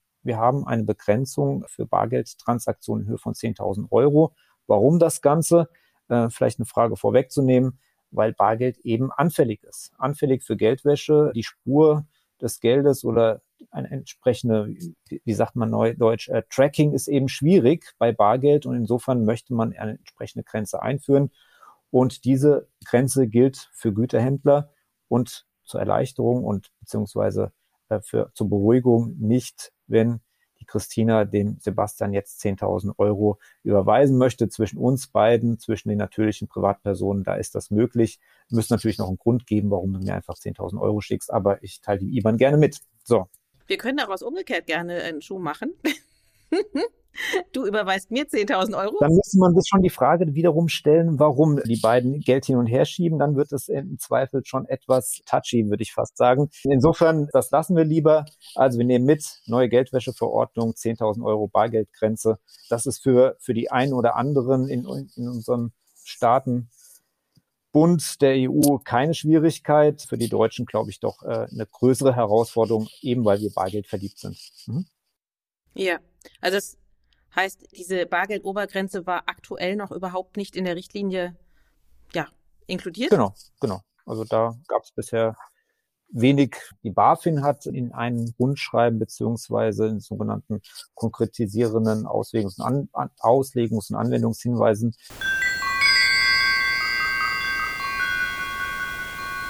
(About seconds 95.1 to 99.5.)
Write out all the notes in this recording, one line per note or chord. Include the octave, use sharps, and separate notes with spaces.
G6
G6 B6
C#6
G6 C#7
C7
B6
G6 C7
G6
G6
G6
D#6
D#6
D#6
G6
D#6
C#6
F#6
F#6
F#6
F#6
F#6
F#6
C#6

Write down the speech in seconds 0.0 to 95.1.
wir haben eine Begrenzung für Bargeldtransaktionen in Höhe von 10.000 Euro. Warum das Ganze? Äh, vielleicht eine Frage vorwegzunehmen, weil Bargeld eben anfällig ist. Anfällig für Geldwäsche. Die Spur des Geldes oder ein entsprechende, wie sagt man neudeutsch, äh, Tracking ist eben schwierig bei Bargeld und insofern möchte man eine entsprechende Grenze einführen. Und diese Grenze gilt für Güterhändler und zur Erleichterung und beziehungsweise äh, für, zur Beruhigung nicht, wenn die Christina dem Sebastian jetzt 10.000 Euro überweisen möchte zwischen uns beiden, zwischen den natürlichen Privatpersonen, da ist das möglich. Müssen natürlich noch einen Grund geben, warum du mir einfach 10.000 Euro schickst, aber ich teile die IBAN gerne mit. So, wir können daraus umgekehrt gerne einen Schuh machen. Du überweist mir 10.000 Euro. Dann müsste man sich schon die Frage wiederum stellen, warum die beiden Geld hin und her schieben. Dann wird es im Zweifel schon etwas touchy, würde ich fast sagen. Insofern, das lassen wir lieber. Also wir nehmen mit, neue Geldwäscheverordnung, 10.000 Euro Bargeldgrenze. Das ist für, für die einen oder anderen in, in unseren Staaten Bund der EU keine Schwierigkeit. Für die Deutschen, glaube ich, doch äh, eine größere Herausforderung, eben weil wir Bargeld verliebt sind. Mhm. Ja, also das heißt, diese Bargeldobergrenze war aktuell noch überhaupt nicht in der Richtlinie ja, inkludiert? Genau, genau. Also da gab es bisher wenig die BaFin hat in einem Rundschreiben beziehungsweise in sogenannten konkretisierenden Auslegungs- und, An Auslegungs und Anwendungshinweisen